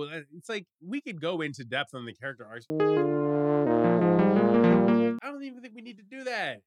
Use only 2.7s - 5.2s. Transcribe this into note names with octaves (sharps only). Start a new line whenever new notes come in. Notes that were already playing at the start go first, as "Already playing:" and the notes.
Already playing: D#3
G#4
D3 F4
A#2 D#4
F3
G#2 F3
G3
A#2 G#3
A#3
F3
G3
A#3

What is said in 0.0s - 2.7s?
uh, It's like we could go into depth on the character arcs.